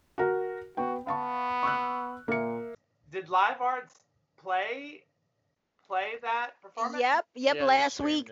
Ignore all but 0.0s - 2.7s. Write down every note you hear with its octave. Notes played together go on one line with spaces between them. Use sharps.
F#4 A#4
B3 F#4 G5
B3 F5 A5 C#6
C#6 E6 F#6
A#2 A#3 E5 C#7